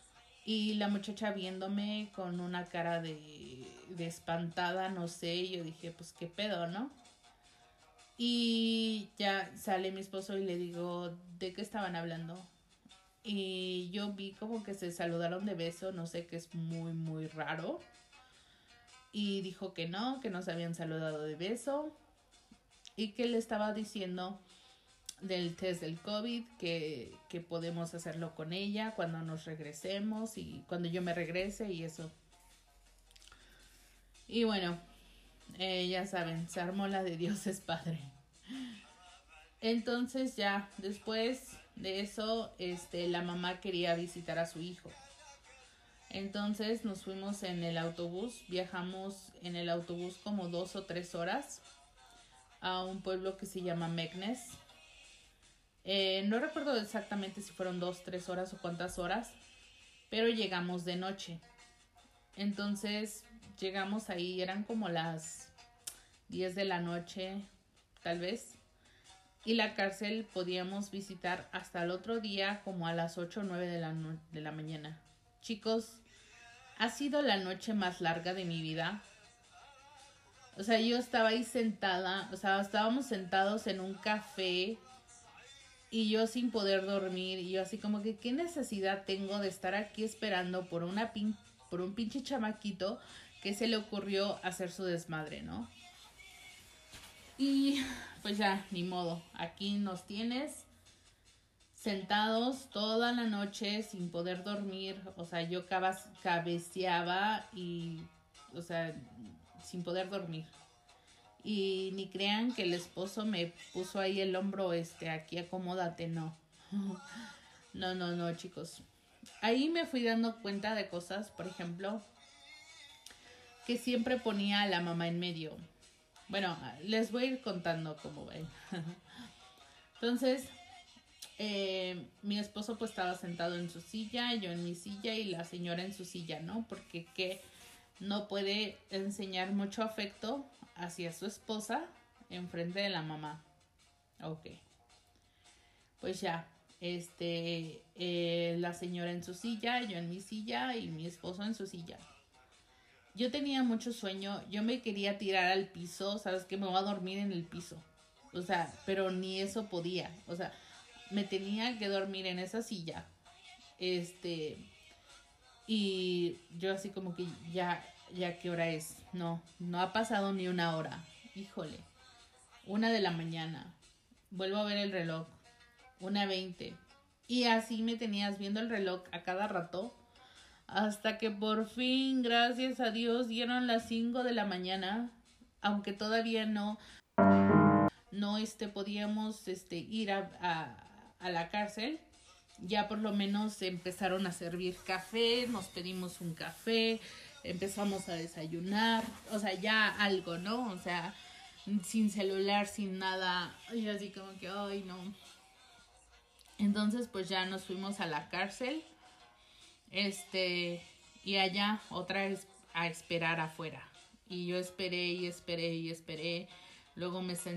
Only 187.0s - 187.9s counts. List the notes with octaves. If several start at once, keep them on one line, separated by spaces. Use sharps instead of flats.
G2
D#3 G#3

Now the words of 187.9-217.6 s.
no este, podíamos este, ir a, a, a la cárcel ya por lo menos empezaron a servir café, nos pedimos un café, empezamos a desayunar, o sea, ya algo, ¿no? O sea, sin celular, sin nada, y así como que, ay, no. Entonces, pues ya nos fuimos a la cárcel, este, y allá otra vez a esperar afuera. Y yo esperé y esperé y esperé Luego me,